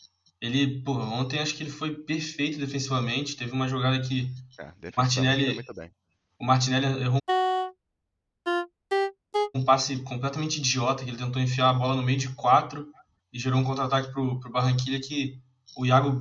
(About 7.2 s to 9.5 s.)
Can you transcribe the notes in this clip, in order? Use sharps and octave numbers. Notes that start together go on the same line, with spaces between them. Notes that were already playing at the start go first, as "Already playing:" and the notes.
F#4
F4
G4
G#4